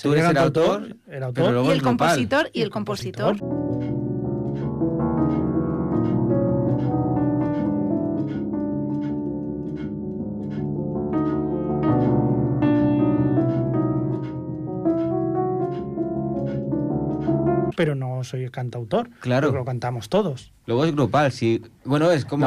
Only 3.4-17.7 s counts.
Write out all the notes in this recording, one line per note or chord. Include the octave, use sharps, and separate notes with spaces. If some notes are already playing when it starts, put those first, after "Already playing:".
Already playing: E2 B2 F#3 C#4 E4
E2 D4
B2
C#2
F#3
C#2
C#3
D#2
E3
D#2
C#3 D#4
F#2
E3
F#2
A#2 D#4
C2
F3 C#4
C2
B2 D4
E2
D#4
F#3
D4
E2
D#3 D4
G#2
D4
F#3
E4
G#2
C#3 D#4
C#2
F#3 D4
C#2
D3 D4
D2
F3
D2
D#3
G#2
F#3
G#2
D3
D2
F3
D2
D3 D#4
D2
F3
D2
D#4
B2 D4
C#2
F#3
C#2
A#2 D4
C2
F#3 D#4
C2
B2 E4
C#2
F#3 D#4
C#2
C3 D#4
F2
D#3
F#3
C3 E4
C2
F#4
D#3
F#4
F#3
C#3 F4
C#2
F3 E4
C#2
C3 C#4
D2
E3 D4
D2
C#3 D#4
C#2 E4
F#3 F4